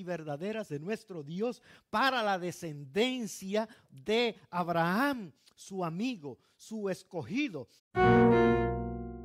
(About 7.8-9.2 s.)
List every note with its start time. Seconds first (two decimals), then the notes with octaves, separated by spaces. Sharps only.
7.96 B1 B2 A#3 F#4
8.32 F4